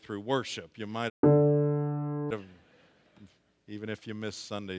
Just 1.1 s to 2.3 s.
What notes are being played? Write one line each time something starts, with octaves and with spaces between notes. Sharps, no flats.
D3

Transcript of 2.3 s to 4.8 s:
have, even if you missed Sunday